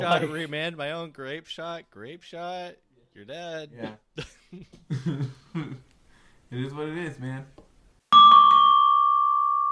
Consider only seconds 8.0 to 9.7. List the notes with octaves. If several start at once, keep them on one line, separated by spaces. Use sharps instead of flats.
D6
C#6
C#6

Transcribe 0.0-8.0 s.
shot, like- remand my own Grapeshot, grape shot. You're dead. Yeah. it is what it is, man.